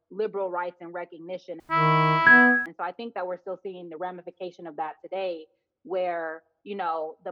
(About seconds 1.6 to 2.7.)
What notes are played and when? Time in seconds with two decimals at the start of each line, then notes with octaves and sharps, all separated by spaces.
1.71 D#3 E4
2.27 B3 G#6